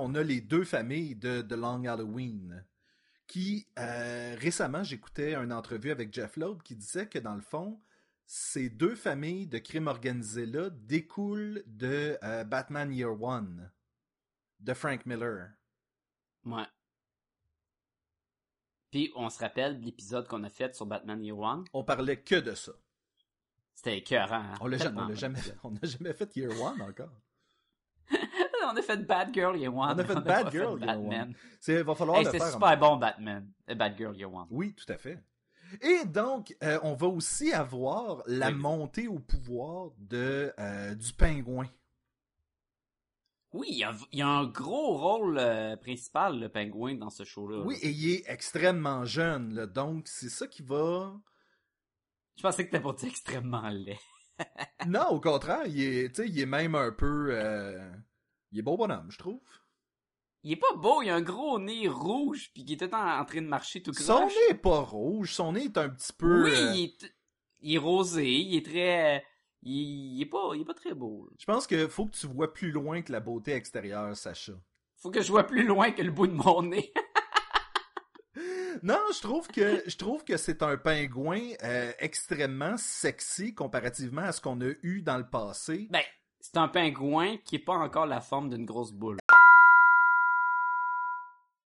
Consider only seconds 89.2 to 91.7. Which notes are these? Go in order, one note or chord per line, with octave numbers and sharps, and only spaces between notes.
B5 F6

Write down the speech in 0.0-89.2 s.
On a les deux familles de, de Long Halloween. Qui, euh, récemment, j'écoutais une entrevue avec Jeff Loeb qui disait que, dans le fond, ces deux familles de crimes organisés-là découlent de euh, Batman Year One, de Frank Miller. Ouais. Puis, on se rappelle de l'épisode qu'on a fait sur Batman Year One? On parlait que de ça. C'était écœurant. hein. On l'a jamais, on l'a jamais, on n'a jamais fait Year One encore. on a fait Bad Girl Year One. On a fait Bad Girl fait Year Batman. One. C'est, va falloir Hey, le faire. super bon, Batman. Euh, Bad Girl Year One. Oui, tout à fait. Et donc, euh, on va aussi avoir la Oui. montée au pouvoir de euh, du pingouin. Oui, il y a, il y a un gros rôle euh, principal, le pingouin, dans ce show-là. Oui, et il est extrêmement jeune, là, donc c'est ça qui va. Je pensais que t'étais pour dire extrêmement laid. Non, au contraire, il est, tu sais, il est même un peu, euh, il est beau bonhomme, je trouve. Il est pas beau, il a un gros nez rouge, puis qui est tout le temps en train de marcher tout croche. Son nez est pas rouge, son nez est un petit peu. Oui, euh, il est, il est rosé, il est très... Il, il est pas, il est pas très beau. là. Je pense que faut que tu vois plus loin que la beauté extérieure, Sacha. Faut que je vois plus loin que le bout de mon nez. Non, je trouve que je trouve que c'est un pingouin euh, extrêmement sexy comparativement à ce qu'on a eu dans le passé. ben, c'est un pingouin qui est pas encore la forme d'une grosse boule.